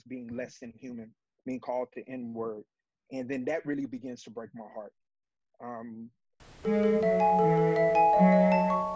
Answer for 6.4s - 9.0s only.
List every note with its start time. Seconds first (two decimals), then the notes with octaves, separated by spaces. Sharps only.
6.65 G#3 A4
6.83 A4
7.01 F#3 E5
7.20 G#5
7.39 E3 A4
7.57 A4
7.76 E5
7.95 G#5
8.13 F#3 D#5
8.32 D#5
8.52 A5
8.70 C#6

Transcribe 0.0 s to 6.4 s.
being less than human, being called the N word. And then that really begins to break my heart. Um,